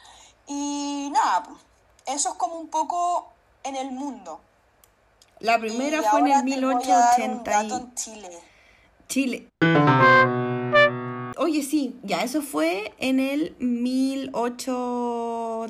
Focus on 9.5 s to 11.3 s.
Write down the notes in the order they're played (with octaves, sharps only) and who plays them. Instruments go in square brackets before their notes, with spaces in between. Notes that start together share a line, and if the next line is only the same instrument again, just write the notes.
[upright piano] E3
D3
C3
[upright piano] B2 [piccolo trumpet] C5
[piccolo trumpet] D5